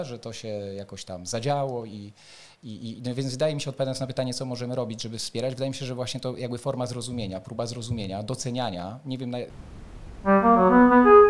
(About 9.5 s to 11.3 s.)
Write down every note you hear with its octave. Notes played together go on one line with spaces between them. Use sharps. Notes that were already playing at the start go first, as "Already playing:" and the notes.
G3
A#3
F#3
B3
B3
G#4